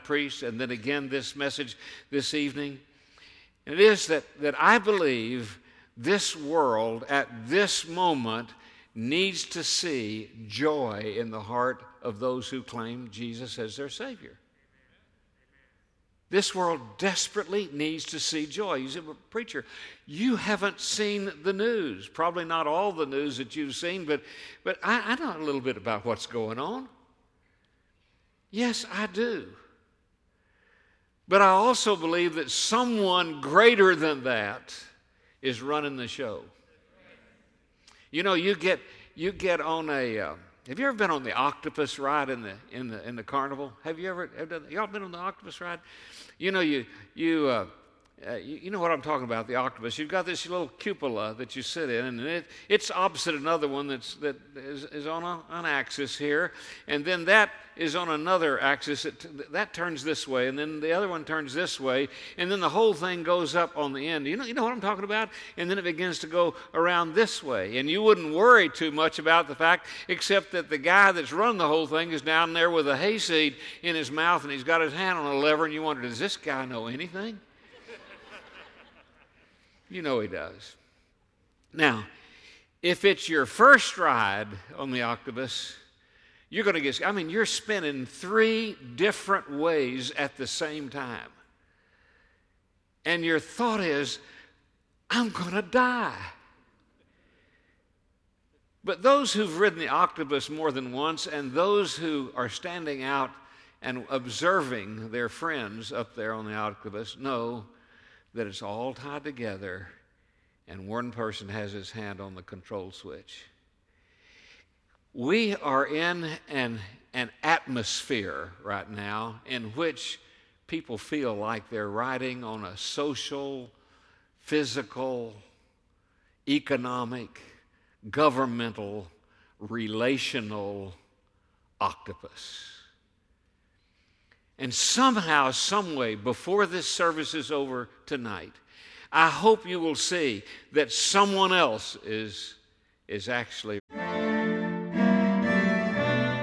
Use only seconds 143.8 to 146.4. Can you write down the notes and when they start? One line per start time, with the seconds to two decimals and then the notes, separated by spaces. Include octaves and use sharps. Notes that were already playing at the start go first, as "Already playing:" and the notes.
143.93 F3 A3 D4 A4
144.94 F#3 G3 A#3 C4 E4
145.43 F#3 G3 A3 D5 E5
145.96 B2 A3 D4